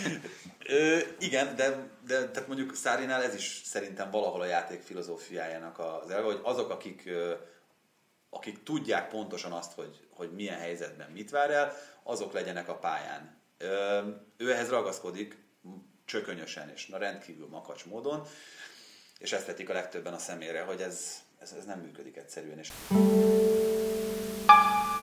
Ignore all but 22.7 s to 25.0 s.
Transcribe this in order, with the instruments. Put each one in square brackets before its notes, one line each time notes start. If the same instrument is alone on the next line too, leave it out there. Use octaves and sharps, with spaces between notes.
[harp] G3 A3
[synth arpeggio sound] G#5 D6 [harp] F#6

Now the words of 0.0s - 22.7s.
Ö, igen, de, de tehát mondjuk Szárinál ez is szerintem valahol a játék filozófiájának az elve, hogy azok, akik, akik tudják pontosan azt, hogy, hogy milyen helyzetben mit vár el, azok legyenek a pályán. Ö, ő ehhez ragaszkodik, csökönyösen és na rendkívül makacs módon, és ezt vetik a legtöbben a szemére, hogy ez, ez, ez nem működik egyszerűen, és